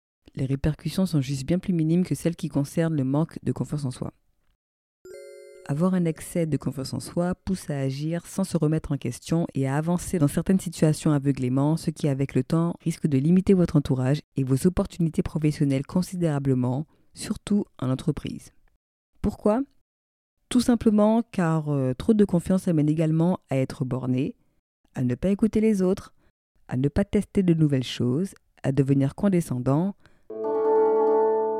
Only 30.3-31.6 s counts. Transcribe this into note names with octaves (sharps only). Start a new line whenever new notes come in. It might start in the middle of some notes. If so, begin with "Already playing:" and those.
Already playing: A2
A3 D4
C#4
A2 D4
C#4
A2 D4
C#4
A2 D4
E3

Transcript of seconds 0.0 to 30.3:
Les répercussions sont juste bien plus minimes que celles qui concernent le manque de confiance en soi. Avoir un excès de confiance en soi pousse à agir sans se remettre en question et à avancer dans certaines situations aveuglément, ce qui avec le temps risque de limiter votre entourage et vos opportunités professionnelles considérablement, surtout en entreprise. Pourquoi? Tout simplement car euh, trop de confiance amène également à être borné, à ne pas écouter les autres, à ne pas tester de nouvelles choses, à devenir condescendant,